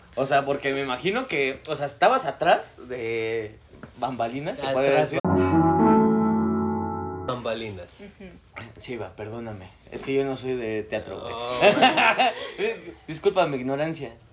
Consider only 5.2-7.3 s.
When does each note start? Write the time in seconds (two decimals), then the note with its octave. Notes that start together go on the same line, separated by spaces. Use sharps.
5.25 F#2
5.51 E3
5.79 A3